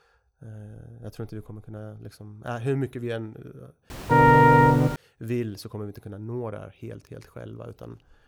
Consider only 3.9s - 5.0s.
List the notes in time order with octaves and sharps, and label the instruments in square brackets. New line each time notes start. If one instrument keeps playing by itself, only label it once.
[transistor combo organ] B2 D3 [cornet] A#4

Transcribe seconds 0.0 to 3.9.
Eh, jag tror inte vi kommer kunna, liksom, äh, hur mycket vi än eh,